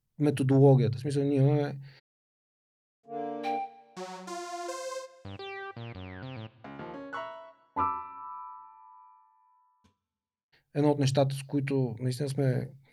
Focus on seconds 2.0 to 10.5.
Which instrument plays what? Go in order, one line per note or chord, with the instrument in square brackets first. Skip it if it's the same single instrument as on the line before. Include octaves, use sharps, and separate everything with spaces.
[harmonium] D3 A#3
[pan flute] G5
[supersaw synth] F#3
F4
C5
[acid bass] G2
G4
A#2
F#2
C3
A2
[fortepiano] C#2
D#2 F3
C#4
E5 A#5 B5 C#6 E6 F#6
[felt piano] A5 B5 D6 E6